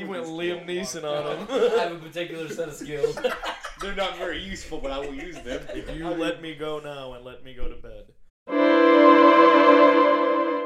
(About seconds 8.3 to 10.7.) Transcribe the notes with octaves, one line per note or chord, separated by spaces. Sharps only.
D4 E4 B4 C5 D5 C6